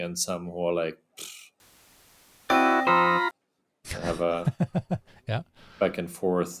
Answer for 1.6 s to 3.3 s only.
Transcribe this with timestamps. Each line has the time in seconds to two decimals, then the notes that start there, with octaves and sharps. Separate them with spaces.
2.50 C4 E4 F#4 D5 D#5
2.87 F2 D#4 F4 C5 A#5 B5 D#6 E6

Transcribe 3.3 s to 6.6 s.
have a yeah back and forth.